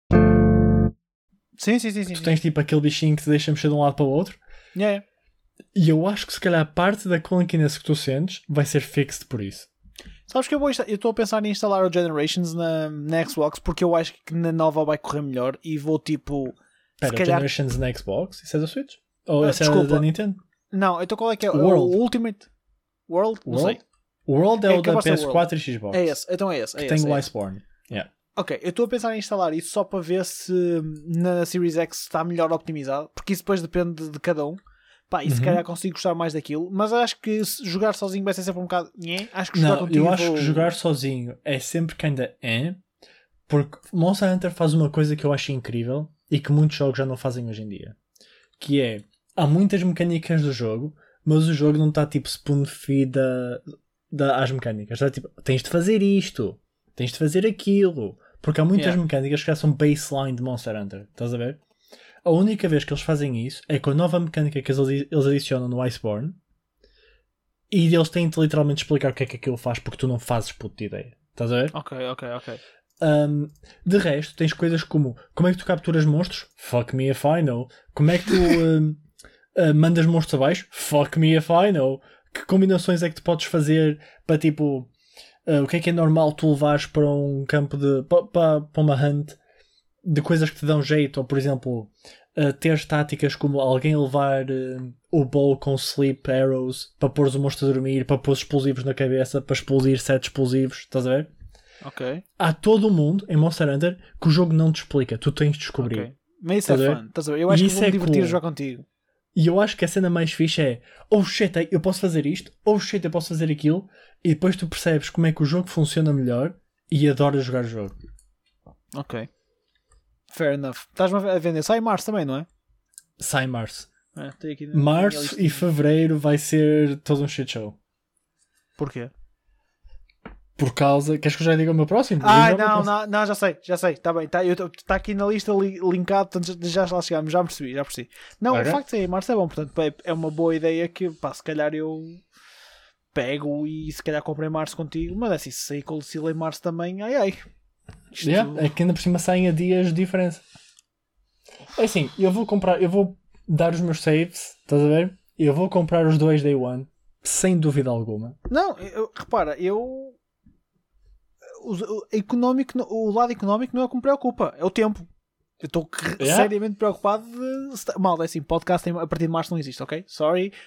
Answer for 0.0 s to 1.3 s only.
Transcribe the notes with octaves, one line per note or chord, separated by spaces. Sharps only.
G1 F3 A3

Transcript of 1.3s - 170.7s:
Sim, sim, sim. sim, Tu sim. tens tipo aquele bichinho que te deixa mexer de um lado para o outro. Yeah. E eu acho que se calhar parte da clunkiness que tu sentes vai ser fixed por isso. Sabes que eu vou eu estou a pensar em instalar o Generations na, na Xbox porque eu acho que na nova vai correr melhor e vou tipo. Espera, calhar- Generations na Xbox? Isso é da Switch? Ou Ah, essa é da Nintendo? Não, então qual é que é? World. O Ultimate World? Não World? sei. O World é, É o da capaz de ser PS4 e Xbox. É esse, então é esse. É Que tem esse, o é esse. Iceborne. Yeah. Ok, eu estou a pensar em instalar isso só para ver se na Series X está melhor optimizado, porque isso depois depende de cada um. Pá, e se Uhum. calhar consigo gostar mais daquilo, mas acho que se jogar sozinho vai ser sempre um bocado. Nhé. Acho que jogar Não, contigo eu acho vou- que jogar sozinho é sempre que ainda é, porque Monster Hunter faz uma coisa que eu acho incrível e que muitos jogos já não fazem hoje em dia. Que é, há muitas mecânicas do jogo, mas o jogo não está tipo spoon-feed a- da- às mecânicas. Tipo, tens de fazer isto, tens de fazer aquilo. Porque há muitas Yeah. mecânicas que já são baseline de Monster Hunter. Estás a ver? A única vez que eles fazem isso é com a nova mecânica que eles, eles adicionam no Iceborne e eles têm de literalmente explicar o que é que aquilo faz porque tu não fazes puta ideia. Estás a ver? Ok, ok, ok. Um, de resto, tens coisas como como é que tu capturas monstros? Fuck me if I know. Como é que tu um, uh, mandas monstros abaixo? Fuck me if I know. Que combinações é que tu podes fazer para tipo. uh, o que é que é normal tu levares para um campo de. para, para uma hunt de coisas que te dão jeito? Ou por exemplo, uh, ter táticas como alguém levar uh, o bow com sleep arrows para pôr os monstros a dormir, para pôr explosivos na cabeça, para explodir sete explosivos. Estás a ver? Ok. há todo o mundo em Monster Hunter que o jogo não te explica, tu tens de descobrir. ok. Mas isso é fun. Estás a ver? Eu acho E que vou é divertir a cool. jogar contigo. E eu acho que a cena mais fixe é oh shit, eu posso fazer isto, oh shit, eu posso fazer aquilo, e depois tu percebes como é que o jogo funciona melhor e adoras jogar o jogo. Ok. Fair enough. Estás-me a vender. Sai em março também, não é? Sai em março. É, Março e fevereiro vai ser todo um shit show. Porquê? Por causa. Queres que eu já diga o meu próximo? Ah, não, não, não, já sei, já sei, está bem, está tá aqui na lista li- linkado, portanto já já lá chegamos, já percebi, já percebi. Não, Ok. o facto de ser em março é bom, portanto é, é uma boa ideia que, pá, se calhar eu pego e se calhar compro em março contigo, mas é assim, se sair com o Lucila em março também, ai ai. Isto- Yeah, é que ainda por cima saem a dias de diferença. É assim, eu vou comprar, eu vou dar os meus saves, estás a ver? Eu vou comprar os dois day one, sem dúvida alguma. Não, eu- repara, eu. O, o económico, o lado económico não é o que me preocupa, é o tempo. Eu estou Yeah. seriamente preocupado de. Mal, é assim, podcast a partir de março não existe, ok? Sorry.